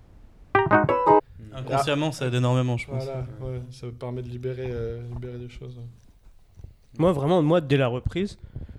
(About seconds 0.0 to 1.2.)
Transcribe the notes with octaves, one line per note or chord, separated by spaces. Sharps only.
G4 A#5
G#3 D#4 F#4
B4 C#5 E6
G#3 D#4 G#4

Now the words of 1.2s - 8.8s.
Mm. Inconsciemment, ça aide énormément, je pense. Voilà, ouais, ça permet de libérer, euh, libérer des choses. Moi, vraiment, moi, dès la reprise,